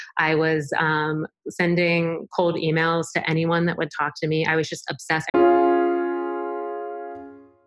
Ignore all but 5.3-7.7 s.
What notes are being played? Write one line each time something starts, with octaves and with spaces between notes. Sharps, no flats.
C#4 F4 G#4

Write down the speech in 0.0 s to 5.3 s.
I was um, sending cold emails to anyone that would talk to me. I was just obsessed.